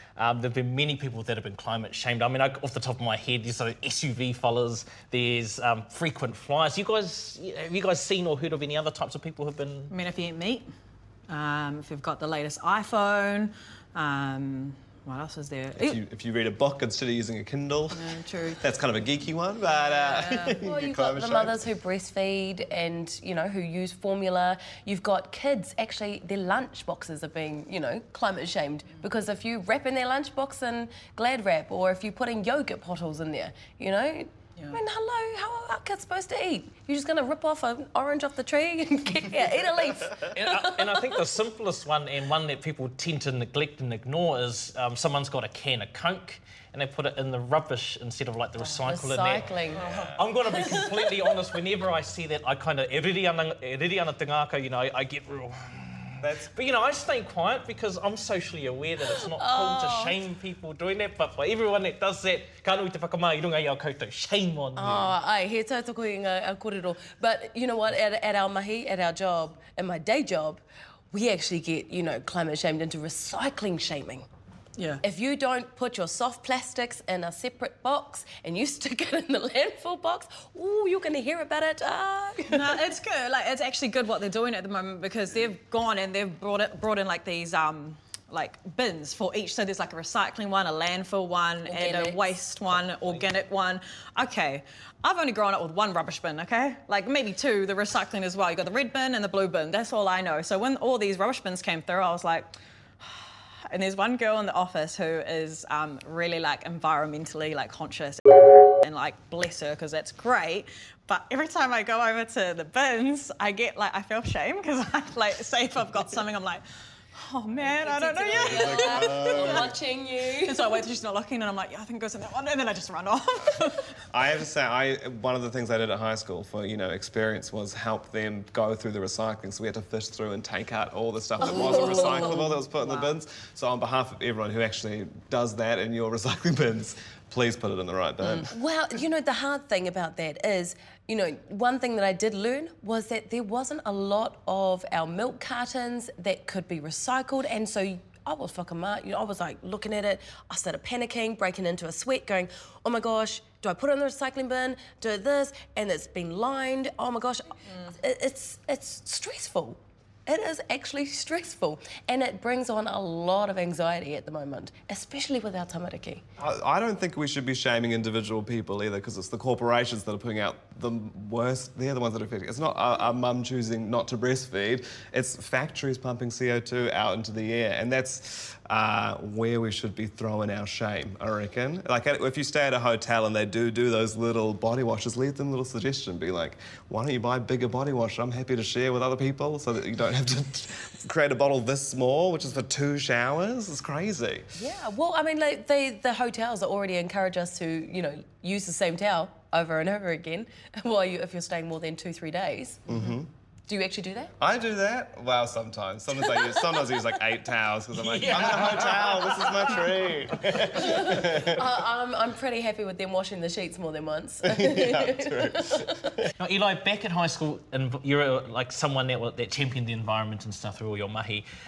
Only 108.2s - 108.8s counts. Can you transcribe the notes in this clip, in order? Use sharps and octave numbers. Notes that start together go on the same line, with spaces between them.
G#4 C#5 F#5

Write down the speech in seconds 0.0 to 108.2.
um, there have been many people that have been climate shamed. I mean, I, off the top of my head, there's those SUV fellas, there's um, frequent flyers. You guys, have you guys seen or heard of any other types of people who've been... I mean, if you eat meat, um, if you've got the latest iPhone, um, what else is there? If you, if you read a book instead of using a Kindle, Yeah, true. that's kind of a geeky one, but uh, Well, you you've got the shamed. mothers who breastfeed and, you know, who use formula. You've got kids, actually, their lunch boxes are being, you know, climate shamed because if you wrap in their lunch box in Glad Wrap or if you're putting yogurt bottles in there, you know, I mean, hello, how are our kids supposed to eat? You're just going to rip off an orange off the tree and get, yeah, eat a leaf. and, I, and I think the simplest one and one that people tend to neglect and ignore is um, someone's got a can of Coke and they put it in the rubbish instead of like the recycle in there. Recycling. I'm going to be completely honest. Whenever I see that, I kind of riri ana, riri ana te ngākau, you know, I get real. That's But you know, I stay quiet because I'm socially aware that it's not cool to shame people doing that. But for everyone that does that, ka nui te whakamā i runga i au koutou, shame on you. Oh, ai, he tautoko i ngā a kōrero. But you know what, at, at our mahi, at our job, in my day job, we actually get, you know, climate shamed into recycling shaming. Yeah. If you don't put your soft plastics in a separate box and you stick it in the landfill box, ooh, you're going to hear about it. Ah. no, it's good. Like it's actually good what they're doing at the moment because they've gone and they've brought it brought in like these um like bins for each. So there's like a recycling one, a landfill one, and a waste one, organic one. Okay. I've only grown up with one rubbish bin, okay? Like maybe two, the recycling as well. You got the red bin and the blue bin. That's all I know. So when all these rubbish bins came through, I was like, and there's one girl in the office who is um, really like environmentally like conscious